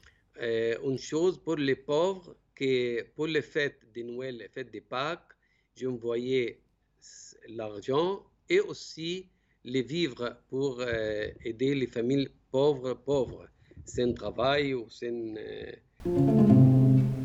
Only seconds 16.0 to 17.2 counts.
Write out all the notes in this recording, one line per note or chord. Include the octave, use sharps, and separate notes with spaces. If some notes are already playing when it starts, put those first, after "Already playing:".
F3
C#3
A3
G#3
C3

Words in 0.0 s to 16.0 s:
une chose pour les pauvres que pour les fêtes de Noël, les fêtes de Pâques, j'envoyais l'argent et aussi les vivres pour euh, aider les familles pauvres, pauvres, sans travail ou sans euh,